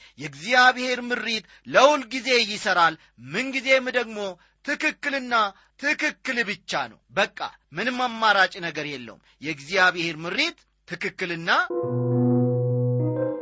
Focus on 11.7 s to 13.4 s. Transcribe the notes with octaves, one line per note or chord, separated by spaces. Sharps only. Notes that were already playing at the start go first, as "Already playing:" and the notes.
Already playing: F4 B4
B2
B3
B2
B2
D#4
C5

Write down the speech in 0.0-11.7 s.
የእግዚአብሔር ምሪት ለሁል ጊዜ ይሠራል ምንጊዜም ደግሞ ትክክልና ትክክል ብቻ ነው። በቃ ምንም አማራጭ ነገር የለውም። የእግዚአብሔር ምሪት ትክክልና